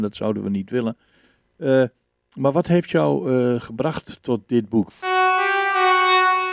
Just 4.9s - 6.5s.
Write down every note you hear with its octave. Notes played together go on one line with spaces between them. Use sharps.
F#4
G4
F#4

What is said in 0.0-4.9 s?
En dat zouden we niet willen. maar wat heeft jou gebracht tot dit boek?